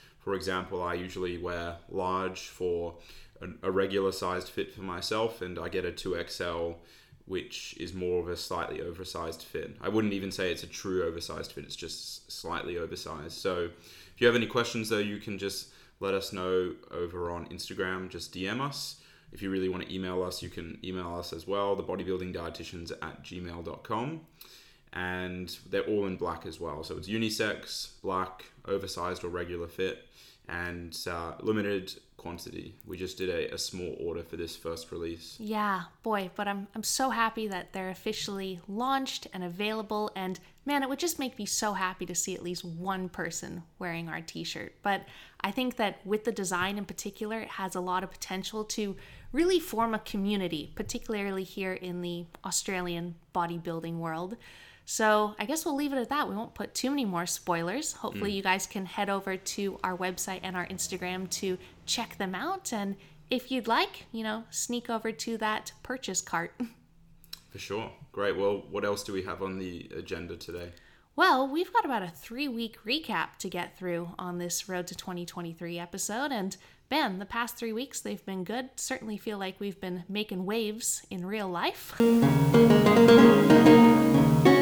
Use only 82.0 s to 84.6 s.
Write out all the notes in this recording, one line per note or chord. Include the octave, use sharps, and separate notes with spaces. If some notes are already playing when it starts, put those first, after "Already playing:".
Already playing: A#3
D#2 C#3
D#2 C#3 A#3
G#3
F#2 C#3 G#3
A#3
A#3
D#2 D#3 G#3 C#4
F#2 C#3 A#3 D#4
A#3 D#4
C#2 C#3
D#2 C#3
C#4 F#4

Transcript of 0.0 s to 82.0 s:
For example, I usually wear large for a regular sized fit for myself, and I get a 2XL, which is more of a slightly oversized fit. I wouldn't even say it's a true oversized fit, it's just slightly oversized. So if you have any questions, though, you can just let us know over on Instagram, just DM us. If you really want to email us, you can email us as well, the bodybuildingdietitians at gmail.com. And they're all in black as well. So it's unisex, black, oversized or regular fit, and uh, limited quantity. We just did a, a, small order for this first release. Yeah, boy, but I'm, I'm so happy that they're officially launched and available. And man, it would just make me so happy to see at least one person wearing our t shirt. But I think that with the design in particular, it has a lot of potential to really form a community, particularly here in the Australian bodybuilding world. So I guess we'll leave it at that. We won't put too many more spoilers. Hopefully, mm. you guys can head over to our website and our Instagram to check them out. And if you'd like, you know, sneak over to that purchase cart. For sure. Great. Well, what else do we have on the agenda today? Well, we've got about a three week recap to get through on this Road to 2023 episode. And Ben, the past three weeks, they've been good. Certainly feel like we've been making waves in real life.